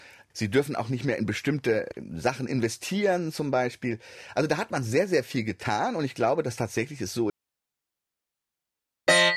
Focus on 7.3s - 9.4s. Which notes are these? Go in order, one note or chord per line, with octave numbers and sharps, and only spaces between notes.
F3 D#5 A#6 B6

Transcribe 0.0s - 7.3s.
Sie dürfen auch nicht mehr in bestimmte Sachen investieren, zum Beispiel. Also da hat man sehr, sehr viel getan und ich glaube, dass tatsächlich es so